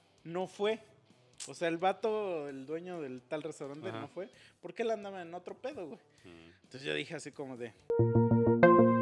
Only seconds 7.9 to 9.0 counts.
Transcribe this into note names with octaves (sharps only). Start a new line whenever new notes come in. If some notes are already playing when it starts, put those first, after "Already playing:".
Already playing: A#4
A#2
A#2
A#2
A#2
F3 C5
A#2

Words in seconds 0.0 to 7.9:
no fue. O sea, el vato, el dueño del tal restaurante Ajá. no fue. Porque él andaba en otro pedo, güey. Mm. Entonces yo dije así como de,